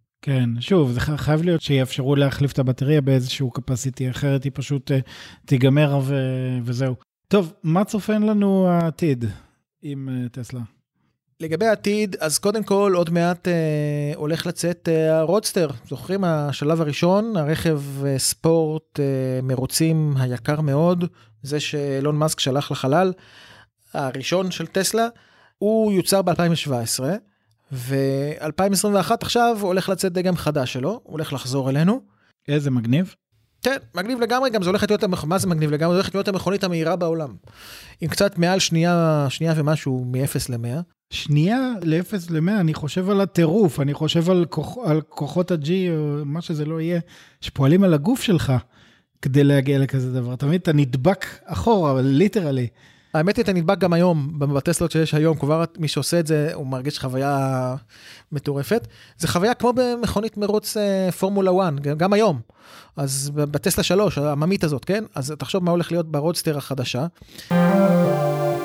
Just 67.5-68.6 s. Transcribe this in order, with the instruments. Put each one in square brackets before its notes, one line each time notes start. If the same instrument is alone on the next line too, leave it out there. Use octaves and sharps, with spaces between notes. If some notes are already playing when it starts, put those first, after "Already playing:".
[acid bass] F3 [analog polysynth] G4 G5
[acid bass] G3 [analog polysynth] F4 F5
[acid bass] F3 [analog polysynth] F4 F5
[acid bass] D3 [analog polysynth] D4 D5
[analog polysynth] G4 G5
F4 F5